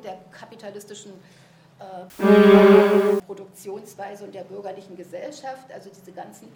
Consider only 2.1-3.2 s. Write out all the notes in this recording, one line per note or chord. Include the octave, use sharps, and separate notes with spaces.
G3 G#3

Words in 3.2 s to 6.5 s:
Produktionsweise und der bürgerlichen Gesellschaft, also diese ganzen